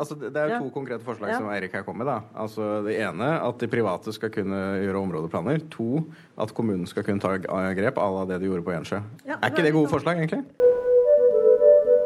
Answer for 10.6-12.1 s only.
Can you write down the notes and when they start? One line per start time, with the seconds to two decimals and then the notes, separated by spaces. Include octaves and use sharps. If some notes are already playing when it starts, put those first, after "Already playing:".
Already playing: B4
11.05 D5
11.19 B4
11.32 A4
11.45 B4
11.59 D5
11.86 B4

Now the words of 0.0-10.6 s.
Altså, det er jo to konkrete forslag ja. som Eirik her kommer med. Da. Altså, det ene at de private skal kunne gjøre områdeplaner. To at kommunen skal kunne ta grep à la det de gjorde på Gjensjø. Ja, er ikke det gode forslag, egentlig?